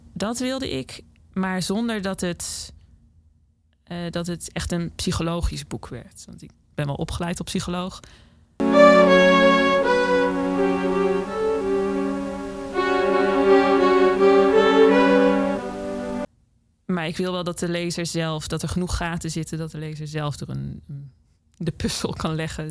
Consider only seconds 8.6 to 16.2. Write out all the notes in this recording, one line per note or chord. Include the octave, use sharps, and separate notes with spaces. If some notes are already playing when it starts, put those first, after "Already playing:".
Already playing: F#3 A3 C#4
D5
C#5
F#3 C#4 B4
G4
G4
G3 C#4 A4
G4
G3 C#4 F#4
F#4
G4
F#4
G3 C#4 G4
A4
B4
G3 B3 D4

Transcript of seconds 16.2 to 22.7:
Maar ik wil wel dat de lezer zelf, dat er genoeg gaten zitten, dat de lezer zelf er een, de puzzel kan leggen.